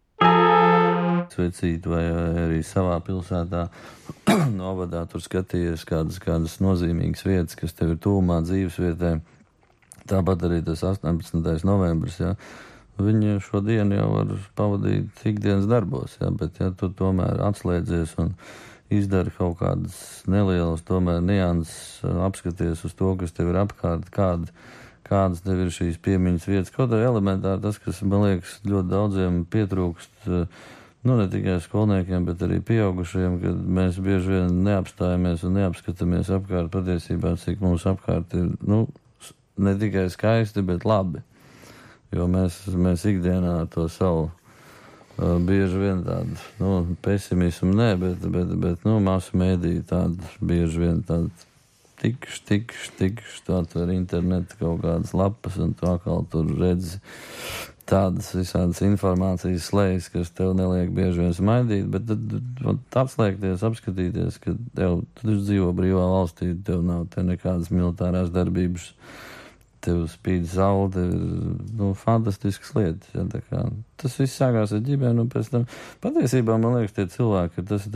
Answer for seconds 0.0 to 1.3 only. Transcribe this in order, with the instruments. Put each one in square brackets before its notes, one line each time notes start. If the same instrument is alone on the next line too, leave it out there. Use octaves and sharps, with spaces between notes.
[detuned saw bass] F3 [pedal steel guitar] G#4 A#5 [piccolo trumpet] A4 [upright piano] G#5 E6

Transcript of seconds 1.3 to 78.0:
svecīt, vai arī savā pilsētā novadā tur skatījies kādas, kādas nozīmīgas vietas, kas tev ir tūmā dzīves vietē. Tāpat arī tas 18. novembris, jā. Ja Viņi šo dienu jau var pavadīt ikdienas darbos, ja, bet ja tu tomēr atslēdzies un izdari kaut kādas nelielas, tomēr nianses, apskaties uz to, kas tev ir apkārt, kāda, kādas tev ir šīs piemiņas vietas. Kaut arī elementāri tas, kas man liekas ļoti daudziem pietrūkst, nu ne tikai skolniekiem, bet arī pieaugušiem, kad mēs bieži vien neapstājamies un neapskatāmies apkārt patiesībā, cik mums apkārt ir, nu, ne tikai skaisti, bet labi. Jo mēs, mēs ikdienā to savu uh, bieži vien tādu nu, pesimismu, nē, bet, bet, bet nu, masu mēdīju tādu bieži vien tādu tikšu, tikšu, tikšu, tu atver internetu kaut kādas lapas un tu atkal tur redzi tādas visādas informācijas slējas, kas tev neliek bieži vien smaidīt, bet tad, apslēgties, apskatīties, ka tev, dzīvo brīvā valstī, tev nav te nekādas militārās darbības. Uh, tev spīd ir nu, fantastisks lietas. Ja, kā, tas viss sākās ar ģimeni, un pēc tam patiesībā man liekas, tie cilvēki, tas ir